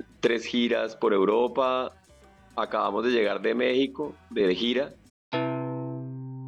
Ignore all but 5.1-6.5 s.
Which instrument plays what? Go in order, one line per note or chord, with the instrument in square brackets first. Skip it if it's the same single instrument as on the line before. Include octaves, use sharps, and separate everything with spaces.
[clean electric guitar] C3 [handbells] E4 B4 E5 A5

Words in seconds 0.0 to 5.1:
tres giras por Europa. Acabamos de llegar de México, de gira